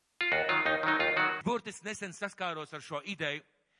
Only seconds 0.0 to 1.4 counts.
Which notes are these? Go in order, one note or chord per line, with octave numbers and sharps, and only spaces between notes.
F4
D#2 F#4
D#3 F#3 F4
D#2 D#4
D#3 F#3 D#4
D#2 F4
D#3 F#3 F#4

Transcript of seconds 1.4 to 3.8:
burtiski nesen saskāros ar šo ideju